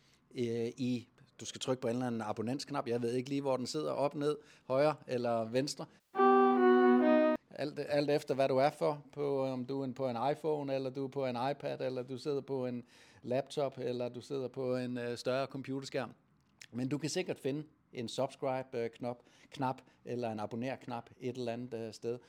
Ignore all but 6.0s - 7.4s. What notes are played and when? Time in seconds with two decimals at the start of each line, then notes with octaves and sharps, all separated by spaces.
6.16 B3 G4
6.59 F#4
7.03 D#4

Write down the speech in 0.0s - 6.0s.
øh, i du skal trykke på en eller anden abonnentsknap. Jeg ved ikke lige, hvor den sidder, op, ned, højre eller venstre.